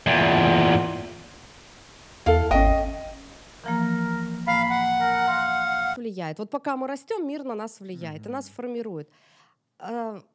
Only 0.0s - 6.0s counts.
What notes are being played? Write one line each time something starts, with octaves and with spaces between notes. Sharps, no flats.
E2 A#2
E2 E4 A4 F5
G#1 C#4 D#5 G5
E3 F3 A#3 A#4
A2 A#3 F5 B5
F#5
A#4
F5 C6